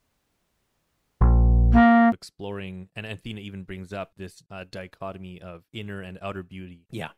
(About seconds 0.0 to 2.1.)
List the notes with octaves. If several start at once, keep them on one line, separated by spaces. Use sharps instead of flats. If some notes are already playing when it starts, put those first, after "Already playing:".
A#1
A#3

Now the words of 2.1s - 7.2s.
exploring and athena even brings up this uh, dichotomy of inner and outer beauty Yeah,